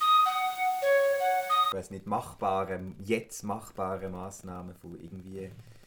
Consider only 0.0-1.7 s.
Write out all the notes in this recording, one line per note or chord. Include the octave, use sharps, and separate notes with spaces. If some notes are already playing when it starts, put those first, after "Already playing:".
D#6
F#5
C#5
F#5
D#6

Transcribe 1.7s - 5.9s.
weiß nicht, machbaren, jetzt machbaren Maßnahmen von irgendwie,